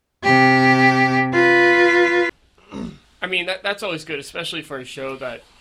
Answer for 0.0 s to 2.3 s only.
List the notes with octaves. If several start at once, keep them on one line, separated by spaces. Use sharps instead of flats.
C3 G4
F4 B4